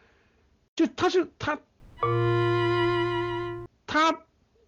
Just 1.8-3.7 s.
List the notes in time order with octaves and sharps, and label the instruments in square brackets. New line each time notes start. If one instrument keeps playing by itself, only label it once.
[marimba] A#2 [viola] F4 B5